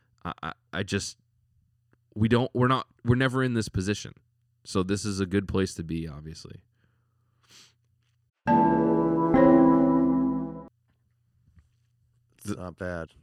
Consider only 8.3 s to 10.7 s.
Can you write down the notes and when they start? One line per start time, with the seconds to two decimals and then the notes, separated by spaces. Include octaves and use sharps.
8.47 C#2 E3 A#3 D5 A5
9.34 C4 E4 C5 C#5